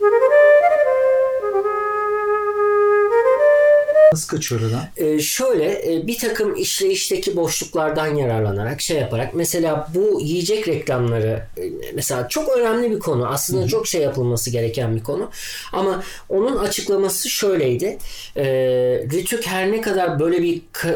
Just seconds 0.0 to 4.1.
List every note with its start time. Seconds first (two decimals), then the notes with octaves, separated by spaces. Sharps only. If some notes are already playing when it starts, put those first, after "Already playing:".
0.01 G#4
0.11 A#4
0.20 C5
0.30 D5
0.62 F5
0.70 D#5
0.77 D5
0.85 C5
1.41 G#4
1.52 G4
1.63 G#4
2.54 G#4
3.10 A#4
3.24 C5
3.38 D5
3.87 D5
3.94 D#5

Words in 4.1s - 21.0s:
Nasıl kaçıyor oradan? E, şöyle e, bir takım işleyişteki boşluklardan yararlanarak şey yaparak mesela bu yiyecek reklamları e, mesela çok önemli bir konu. Aslında Hı-hı. çok şey yapılması gereken bir konu. Ama onun açıklaması şöyleydi. E, Rütük her ne kadar böyle bir